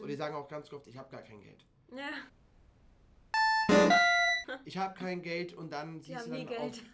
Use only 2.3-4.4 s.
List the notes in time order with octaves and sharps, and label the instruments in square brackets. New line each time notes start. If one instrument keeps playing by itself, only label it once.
[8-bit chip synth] A5
[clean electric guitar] B1 F#2 A2 [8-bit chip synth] G#3 D4
[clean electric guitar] F5 [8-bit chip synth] B6